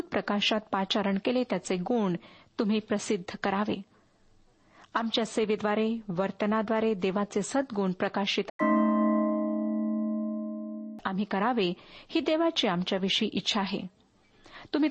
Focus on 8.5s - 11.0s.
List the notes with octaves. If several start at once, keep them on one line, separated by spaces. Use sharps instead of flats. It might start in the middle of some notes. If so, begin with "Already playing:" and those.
A3 C#4 D#4 D#5 C6 B6